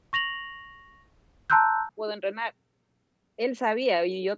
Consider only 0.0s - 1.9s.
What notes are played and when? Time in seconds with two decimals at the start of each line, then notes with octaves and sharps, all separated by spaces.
0.13 C#6 A#6 F7 F#7
1.50 A5 A#5 C6 E6 F#6 G6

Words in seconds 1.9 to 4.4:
puedo entrenar. Él sabía y yo